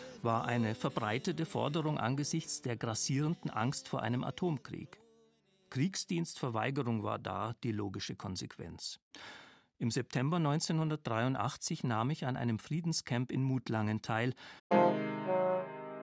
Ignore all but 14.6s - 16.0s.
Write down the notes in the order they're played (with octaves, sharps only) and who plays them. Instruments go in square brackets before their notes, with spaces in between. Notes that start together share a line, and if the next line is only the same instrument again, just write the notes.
[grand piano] C3 D#3 G#3 [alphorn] F3
[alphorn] F#3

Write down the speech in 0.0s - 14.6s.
war eine verbreitete Forderung angesichts der grassierenden Angst vor einem Atomkrieg. Kriegsdienstverweigerung war da die logische Konsequenz. Im September 1983 nahm ich an einem Friedenscamp in Mutlangen teil,